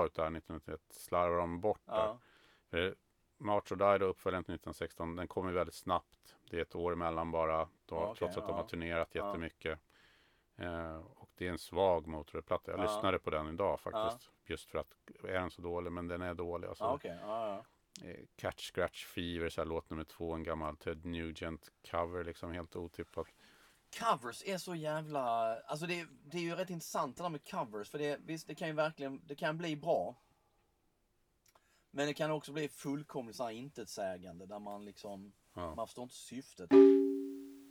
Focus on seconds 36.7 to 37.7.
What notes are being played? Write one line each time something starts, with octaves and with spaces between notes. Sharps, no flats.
C#4 G4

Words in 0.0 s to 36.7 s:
ut där 1991. Slarvar de bort där. ja, För March or Die då, uppföljaren till 1916. Den kommer väldigt snabbt. Det är ett år emellan bara. Då, okej, trots att de ja. har turnerat Ja. Eh, och det är en svag Motörhead-platta. Jag Ja. lyssnade på den idag faktiskt. Just för att, är den så dålig? Men den är dålig. Alltså, ja. Ja, ja. eh, Catch Scratch Fever, så här, låt nummer två. En gammal Ted Nugent cover. Liksom helt otippat. Covers är så jävla... Alltså det, det är ju rätt intressant det där med covers. För det, visst, det kan ju verkligen... Det kan bli bra. Men det kan också bli fullkomligt så här intetsägande där man liksom... Ja. Man förstår inte syftet.